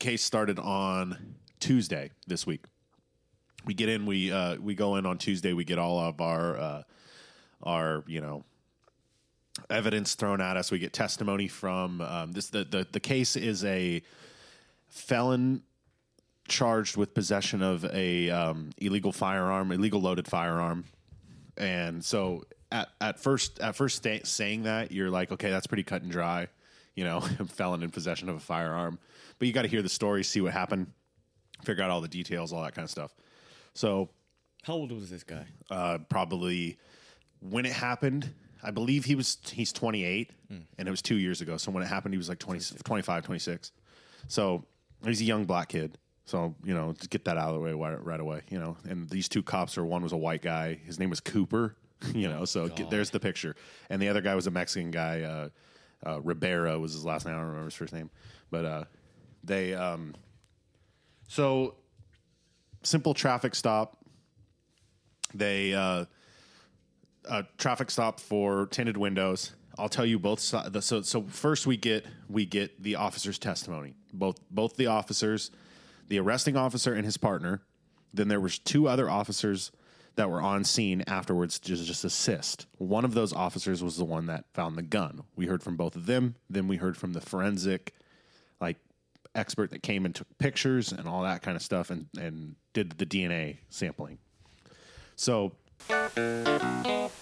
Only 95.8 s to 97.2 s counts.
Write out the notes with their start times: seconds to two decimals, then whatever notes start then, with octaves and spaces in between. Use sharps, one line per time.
95.90 A3 D5 F#5
96.17 A#2
96.46 D3 A3 D4 F4
96.60 B1 F#4
96.85 G#3 B3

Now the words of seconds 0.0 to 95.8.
case started on Tuesday this week. We get in, we uh, we go in on Tuesday. We get all of our uh, our you know evidence thrown at us. We get testimony from um, this. The, the the case is a felon charged with possession of a um, illegal firearm, illegal loaded firearm, and so at at first at first sta- saying that you're like, okay, that's pretty cut and dry, you know, a felon in possession of a firearm. But you got to hear the story, see what happened, figure out all the details, all that kind of stuff. So How old was this guy? uh, probably when it happened. I believe he was he's 28 and it was 2 years ago. So when it happened he was like 20, 25, 26. So he's a young black kid. So, you know, just get that out of the way right, right away, you know. And these two cops are one was a white guy. His name was Cooper, you know. So get, there's the picture. And the other guy was a Mexican guy uh, uh, Ribeiro was his last name. I don't remember his first name. But uh, they um so simple traffic stop. They uh, a traffic stop for tinted windows. I'll tell you both. So, so first we get we get the officer's testimony. Both both the officers, the arresting officer and his partner. Then there was two other officers that were on scene afterwards to just assist. One of those officers was the one that found the gun. We heard from both of them. Then we heard from the forensic like expert that came and took pictures and all that kind of stuff and and did the DNA sampling. So